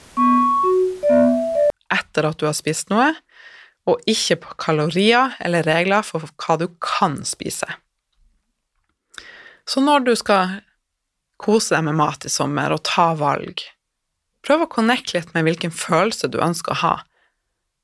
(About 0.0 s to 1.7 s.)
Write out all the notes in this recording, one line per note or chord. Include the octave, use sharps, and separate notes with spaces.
B3 C#6
F#4
D5
B3 E5
D5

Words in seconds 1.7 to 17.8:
etter at du har spist noe, og ikke på kalorier eller regler for hva du kan spise. Så når du skal kose deg med mat i sommer og ta valg, prøv å connecte litt med hvilken følelse du ønsker å ha